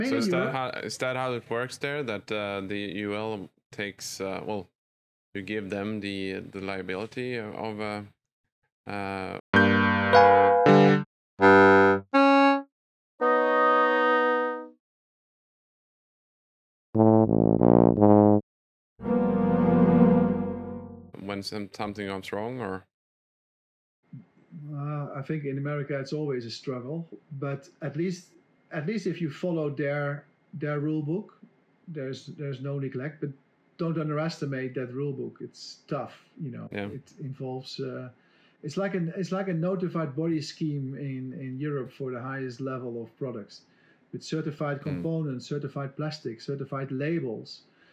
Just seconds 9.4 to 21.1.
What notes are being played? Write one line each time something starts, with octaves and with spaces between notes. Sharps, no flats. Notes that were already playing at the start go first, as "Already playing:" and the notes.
G2 A#3 G6
B4 F5 G#5
D3 G3
G2
C#4
B3 D#4 C#5 D#5
A2
A1
A#1
G#2
F#1 F3 G3 A#3 B3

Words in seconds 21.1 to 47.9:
when some, something goes wrong, or. Uh, I think in America it's always a struggle, but at least at least if you follow their their rule book there's there's no neglect, but don't underestimate that rule book. It's tough, you know. Yeah. It involves. Uh, it's like an it's like a notified body scheme in in Europe for the highest level of products, with certified hmm. components, mm. certified plastics, certified labels,